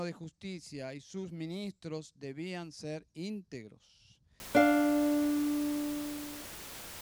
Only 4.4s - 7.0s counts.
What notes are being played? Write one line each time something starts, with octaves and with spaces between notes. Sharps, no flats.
D4 F5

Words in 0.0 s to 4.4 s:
de justicia y sus ministros debían ser íntegros.